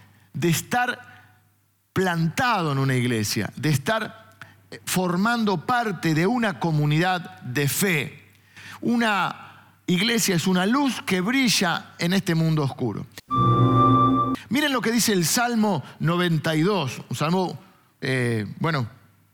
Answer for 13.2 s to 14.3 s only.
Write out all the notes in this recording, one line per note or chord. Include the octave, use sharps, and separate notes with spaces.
B1 A#2 C4 D6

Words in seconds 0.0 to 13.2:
de estar plantado en una iglesia, de estar formando parte de una comunidad de fe. Una iglesia es una luz que brilla en este mundo oscuro.